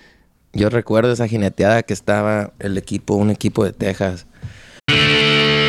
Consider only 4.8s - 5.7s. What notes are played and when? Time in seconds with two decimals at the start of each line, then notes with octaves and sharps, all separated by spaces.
4.89 D3 A3